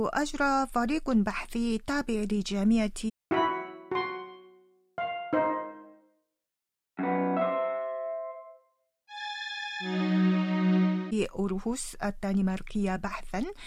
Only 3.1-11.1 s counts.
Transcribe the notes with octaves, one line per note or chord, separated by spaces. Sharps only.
E4 F#4 E5 B5
F#4 C6
F5
D#4 C5
F#2 B3
C5 E5
G#5 A6
F#3 D#4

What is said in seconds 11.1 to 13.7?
أورهوس الدنماركية بحثا